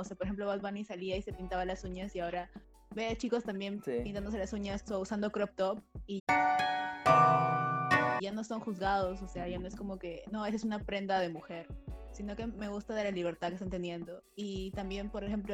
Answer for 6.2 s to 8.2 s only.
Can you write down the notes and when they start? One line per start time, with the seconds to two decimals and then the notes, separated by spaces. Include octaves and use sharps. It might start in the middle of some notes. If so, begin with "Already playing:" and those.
6.29 D4 F#5 A#5 C#7
6.59 G#5
7.06 C3 D#3 E3 F#5 D6
7.91 B2 D4 F#4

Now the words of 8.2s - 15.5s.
ya no son juzgados, o sea, ya no es como que, no, esa es una prenda de mujer sino que me gusta de la libertad que están teniendo. Y también, por ejemplo,